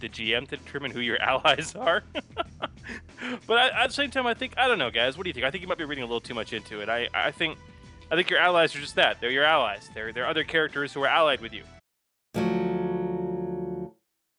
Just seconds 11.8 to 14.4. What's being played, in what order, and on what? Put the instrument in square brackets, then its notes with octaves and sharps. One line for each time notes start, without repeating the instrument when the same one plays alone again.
[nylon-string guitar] D2 F3 F#3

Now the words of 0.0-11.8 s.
the GM to determine who your allies are. but I, at the same time, I think I don't know, guys. What do you think? I think you might be reading a little too much into it. I, I think I think your allies are just that. They're your allies. They're they're other characters who are allied with you.